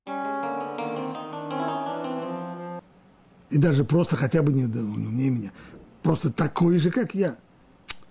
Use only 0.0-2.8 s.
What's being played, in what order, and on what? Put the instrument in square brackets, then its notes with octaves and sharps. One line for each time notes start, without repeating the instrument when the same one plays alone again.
[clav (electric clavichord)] G3 [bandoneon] C#4
[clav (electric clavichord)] G#3
[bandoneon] D3 [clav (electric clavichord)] A#3
[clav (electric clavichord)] B3
[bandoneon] D#3 [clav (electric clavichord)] A#3
[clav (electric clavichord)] C4
[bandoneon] D#3 [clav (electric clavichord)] D#4
[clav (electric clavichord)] D4
[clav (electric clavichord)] C4 [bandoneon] C#4
[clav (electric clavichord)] E4
D#4
[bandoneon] E3 [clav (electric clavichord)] D4
[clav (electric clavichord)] C4
[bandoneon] F3 [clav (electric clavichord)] C4
[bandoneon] F3